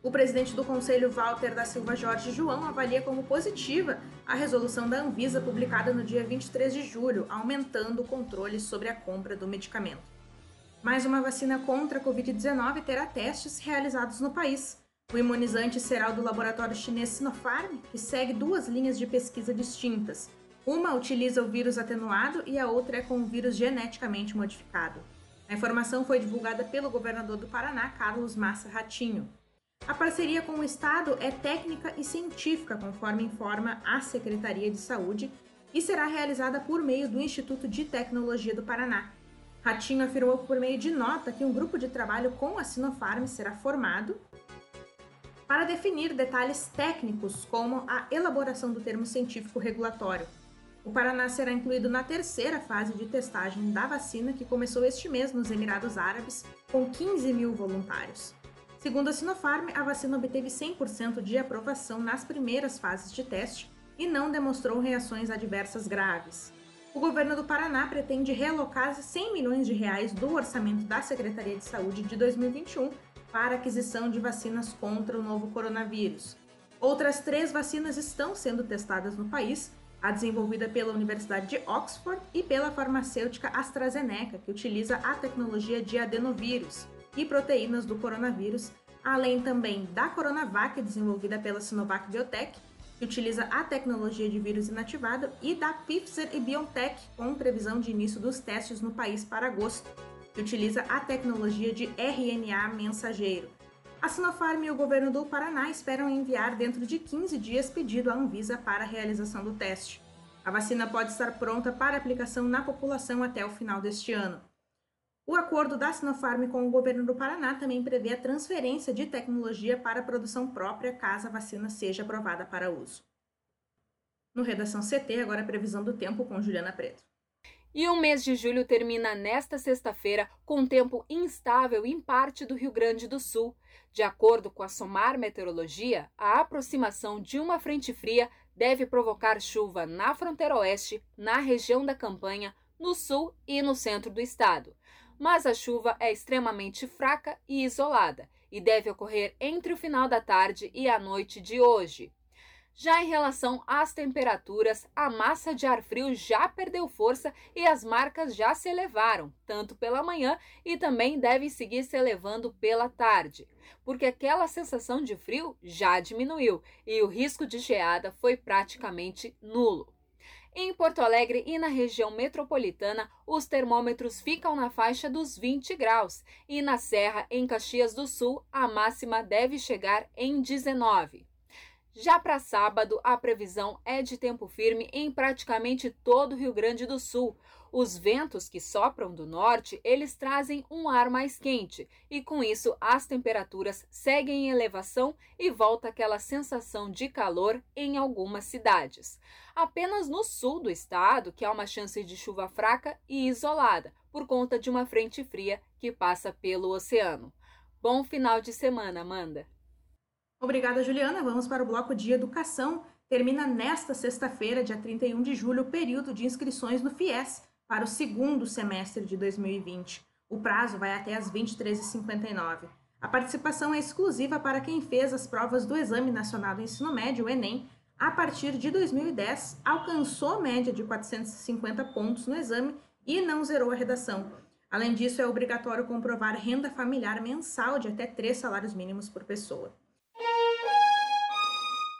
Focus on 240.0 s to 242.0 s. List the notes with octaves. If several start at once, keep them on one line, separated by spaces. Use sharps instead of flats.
A#4
G#5
D#6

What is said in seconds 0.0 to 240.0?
O presidente do Conselho, Walter da Silva Jorge João, avalia como positiva a resolução da Anvisa publicada no dia 23 de julho, aumentando o controle sobre a compra do medicamento. Mais uma vacina contra a Covid-19 terá testes realizados no país. O imunizante será o do laboratório chinês Sinopharm, que segue duas linhas de pesquisa distintas. Uma utiliza o vírus atenuado e a outra é com o vírus geneticamente modificado. A informação foi divulgada pelo governador do Paraná, Carlos Massa Ratinho. A parceria com o Estado é técnica e científica, conforme informa a Secretaria de Saúde, e será realizada por meio do Instituto de Tecnologia do Paraná. Ratinho afirmou por meio de nota que um grupo de trabalho com a Sinopharm será formado para definir detalhes técnicos, como a elaboração do termo científico regulatório, o Paraná será incluído na terceira fase de testagem da vacina que começou este mês nos Emirados Árabes, com 15 mil voluntários. Segundo a Sinopharm, a vacina obteve 100% de aprovação nas primeiras fases de teste e não demonstrou reações adversas graves. O governo do Paraná pretende realocar 100 milhões de reais do orçamento da Secretaria de Saúde de 2021 para aquisição de vacinas contra o novo coronavírus. Outras três vacinas estão sendo testadas no país a desenvolvida pela Universidade de Oxford e pela farmacêutica AstraZeneca, que utiliza a tecnologia de adenovírus e proteínas do coronavírus, além também da Coronavac, desenvolvida pela Sinovac Biotech, que utiliza a tecnologia de vírus inativado, e da Pfizer e BioNTech, com previsão de início dos testes no país para agosto, que utiliza a tecnologia de RNA mensageiro. A Sinopharm e o governo do Paraná esperam enviar dentro de 15 dias pedido à Anvisa para a realização do teste. A vacina pode estar pronta para aplicação na população até o final deste ano. O acordo da Sinopharm com o governo do Paraná também prevê a transferência de tecnologia para a produção própria caso a vacina seja aprovada para uso. No Redação CT, agora a previsão do tempo com Juliana Preto. E o mês de julho termina nesta sexta-feira com tempo instável em parte do Rio Grande do Sul. De acordo com a SOMAR Meteorologia, a aproximação de uma frente fria deve provocar chuva na fronteira oeste, na região da campanha, no sul e no centro do estado. Mas a chuva é extremamente fraca e isolada e deve ocorrer entre o final da tarde e a noite de hoje. Já em relação às temperaturas, a massa de ar frio já perdeu força e as marcas já se elevaram, tanto pela manhã e também devem seguir se elevando pela tarde, porque aquela sensação de frio já diminuiu e o risco de geada foi praticamente nulo. Em Porto Alegre e na região metropolitana, os termômetros ficam na faixa dos 20 graus, e na Serra, em Caxias do Sul, a máxima deve chegar em 19. Já para sábado, a previsão é de tempo firme em praticamente todo o Rio Grande do Sul. Os ventos que sopram do norte, eles trazem um ar mais quente e com isso as temperaturas seguem em elevação e volta aquela sensação de calor em algumas cidades. Apenas no sul do estado que há uma chance de chuva fraca e isolada por conta de uma frente fria que passa pelo oceano. Bom final de semana, Amanda. Obrigada, Juliana. Vamos para o bloco de educação. Termina nesta sexta-feira, dia 31 de julho, o período de inscrições no FIES para o segundo semestre de 2020. O prazo vai até às 23h59. A participação é exclusiva para quem fez as provas do Exame Nacional do Ensino Médio, o Enem, a partir de 2010, alcançou média de 450 pontos no exame e não zerou a redação. Além disso, é obrigatório comprovar renda familiar mensal de até três salários mínimos por pessoa.